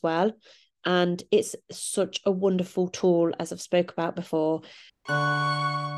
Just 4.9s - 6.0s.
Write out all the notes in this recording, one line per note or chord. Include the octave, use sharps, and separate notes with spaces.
D3 C#6 F#6